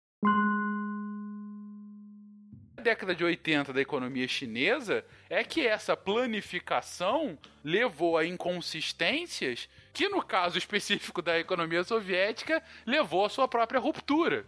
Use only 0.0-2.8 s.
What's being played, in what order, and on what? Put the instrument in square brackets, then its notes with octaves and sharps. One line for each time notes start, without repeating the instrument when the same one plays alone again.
[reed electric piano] G#3 C6 F#6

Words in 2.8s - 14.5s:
década de 80 da economia chinesa, é que essa planificação levou a inconsistências que, no caso específico da economia soviética, levou à sua própria ruptura.